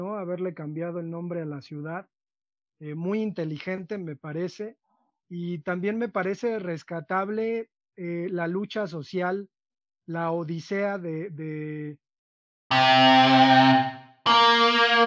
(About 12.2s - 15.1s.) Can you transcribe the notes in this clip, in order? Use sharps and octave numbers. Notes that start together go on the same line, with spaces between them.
C3
A#3